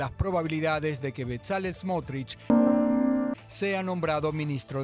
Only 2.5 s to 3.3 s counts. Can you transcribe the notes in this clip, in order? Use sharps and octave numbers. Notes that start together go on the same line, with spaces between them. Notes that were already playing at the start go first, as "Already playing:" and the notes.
Already playing: A#3 C4 D4
C4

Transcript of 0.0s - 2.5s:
las probabilidades de que Bezalel Smotrich